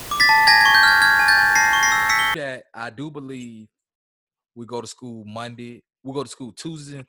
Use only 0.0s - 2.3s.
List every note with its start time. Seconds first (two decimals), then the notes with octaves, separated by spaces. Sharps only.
0.11 D6
0.20 A6 B6
0.29 A5
0.47 G#5 G#6 A#6
0.61 G#6
0.65 C#6
0.75 G6
0.83 F6 G#6
1.02 F6 G#6
1.19 G#5
1.28 G6 A6
1.37 G#5
1.55 A5 A#6 C7
1.73 C#6
1.83 A#6 C7
1.92 E6
2.09 E6 B6 C#7
2.19 G7